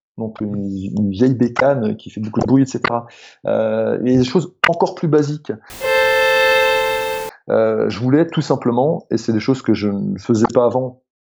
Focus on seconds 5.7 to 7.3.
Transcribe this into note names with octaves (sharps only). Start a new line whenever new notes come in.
A4 C5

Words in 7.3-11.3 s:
Je voulais tout simplement, et c'est des choses que je ne faisais pas avant,